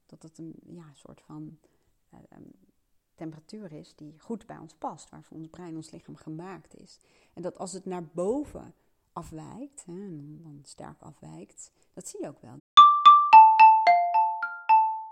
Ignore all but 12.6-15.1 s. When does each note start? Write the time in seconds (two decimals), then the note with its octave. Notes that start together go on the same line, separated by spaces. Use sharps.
12.77 D6
13.06 D6
13.33 A5
13.60 A5
13.87 F5
14.14 A5
14.43 F6
14.69 A5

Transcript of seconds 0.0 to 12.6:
Dat het een ja, soort van temperatuur is die goed bij ons past, waarvoor ons brein, ons lichaam gemaakt is. En dat als het naar boven afwijkt, hè, dan sterk afwijkt, dat zie je ook wel.